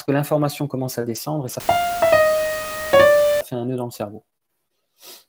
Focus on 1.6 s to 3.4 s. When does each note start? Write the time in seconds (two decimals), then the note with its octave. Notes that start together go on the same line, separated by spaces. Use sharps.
1.69 F5
2.02 E5
2.12 D#5
2.93 C#5
3.00 D5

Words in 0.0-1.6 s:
que l'information commence à descendre et ça